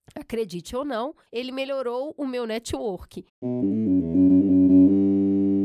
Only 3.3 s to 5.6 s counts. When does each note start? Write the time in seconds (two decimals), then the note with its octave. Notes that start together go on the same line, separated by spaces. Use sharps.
3.42 B2
3.62 G2
3.71 A2
3.86 F#2
4.00 E2
4.15 F#2
4.29 F#2
4.41 G2
4.49 F#2
4.68 F#2
4.87 G2